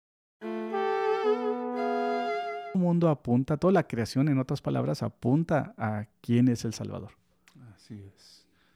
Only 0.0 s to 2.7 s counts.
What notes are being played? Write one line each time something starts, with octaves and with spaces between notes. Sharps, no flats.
A3 F4
G4 A4
B3
G#4 F5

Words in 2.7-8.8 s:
mundo apunta, toda la creación, en otras palabras, apunta a quién es el Salvador. Así es.